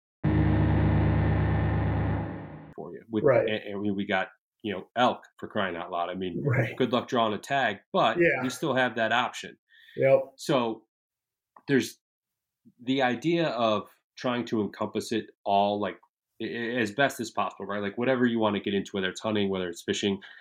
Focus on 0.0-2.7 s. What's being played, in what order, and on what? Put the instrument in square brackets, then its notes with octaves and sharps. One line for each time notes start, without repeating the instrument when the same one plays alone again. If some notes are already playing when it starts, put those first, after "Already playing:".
[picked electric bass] D2 G#2 D#3